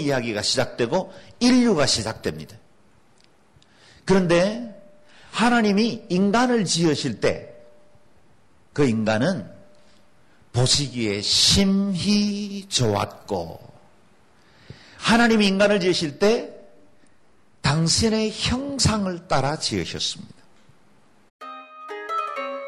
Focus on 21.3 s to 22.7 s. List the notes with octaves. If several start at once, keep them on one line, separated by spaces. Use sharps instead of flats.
C4 D#5
D#4 G#4
E5
D#5
D5
C4 C#5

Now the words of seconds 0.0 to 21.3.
이야기가 시작되고 인류가 시작됩니다. 그런데 하나님이 인간을 지으실 때그 인간은 보시기에 심히 좋았고 하나님이 인간을 지으실 때 당신의 형상을 따라 지으셨습니다.